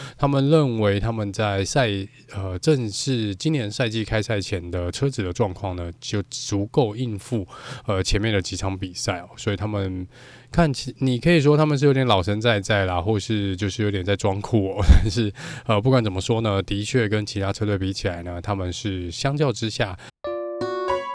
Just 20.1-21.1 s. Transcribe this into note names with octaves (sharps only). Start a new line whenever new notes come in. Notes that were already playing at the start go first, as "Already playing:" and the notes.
F4 D5
F#4
C#5 B5